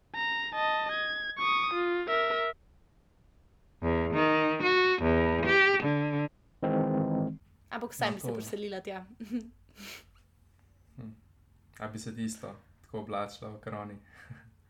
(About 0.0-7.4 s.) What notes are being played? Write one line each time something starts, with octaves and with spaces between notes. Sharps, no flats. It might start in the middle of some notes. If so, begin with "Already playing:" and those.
A#5
D#5 A5
G#6
C#6 D#6
F4
A#4 E5
E2
D#3
F#4
E2
G4
D3
D#3 E3 G#3 C4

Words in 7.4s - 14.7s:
Ampak vsaj No, bi se to- preselila tja. A bi se isto tako oblačila v koroni?